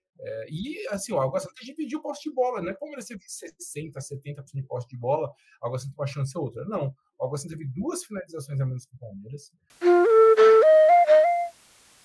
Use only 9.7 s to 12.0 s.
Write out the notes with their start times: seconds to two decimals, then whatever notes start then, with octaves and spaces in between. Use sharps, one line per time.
9.83 F4
10.05 A#4
10.10 A4
10.37 A4
10.62 D#5
10.89 F5
11.07 D#5
11.24 F5